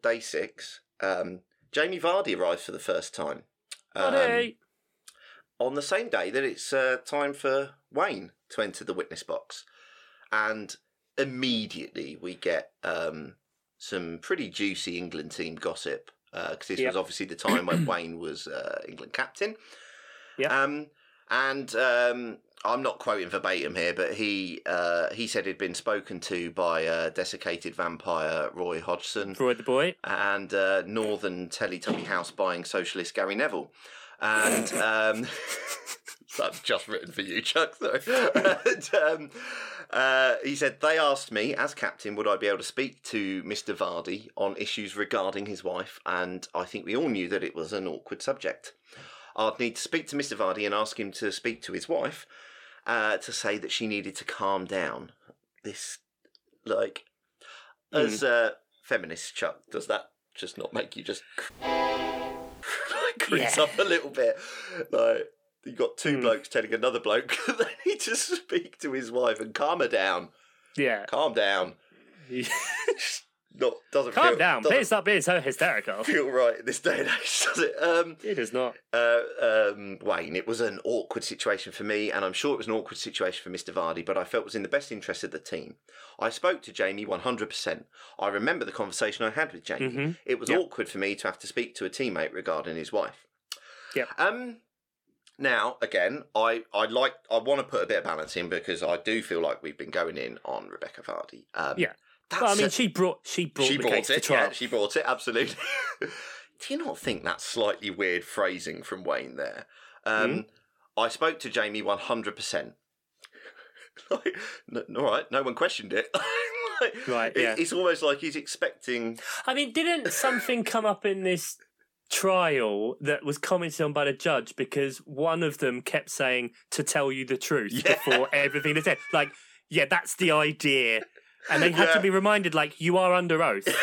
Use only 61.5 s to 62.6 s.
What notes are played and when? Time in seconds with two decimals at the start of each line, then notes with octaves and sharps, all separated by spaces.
61.62 C4 E4 G4 G#4 B4